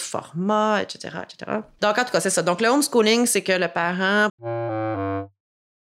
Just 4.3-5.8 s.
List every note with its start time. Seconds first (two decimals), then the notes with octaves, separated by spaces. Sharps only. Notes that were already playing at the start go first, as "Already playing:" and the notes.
4.41 A#2
4.69 A2
4.95 G2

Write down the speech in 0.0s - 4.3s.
format, etc., etc. Donc, en tout cas, c'est ça. Donc, le homeschooling, c'est que le parent